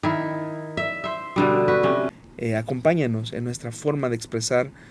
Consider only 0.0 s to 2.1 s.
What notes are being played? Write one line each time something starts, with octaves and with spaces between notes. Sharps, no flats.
D#3 E4
E5
C5 E5
B2 D3 G3
F#4 B4
C3 C#4